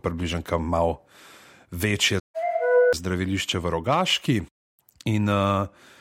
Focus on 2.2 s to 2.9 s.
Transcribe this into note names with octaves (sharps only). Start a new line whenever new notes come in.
E5
F5
E5
B4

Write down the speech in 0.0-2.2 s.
približen, kam malo večje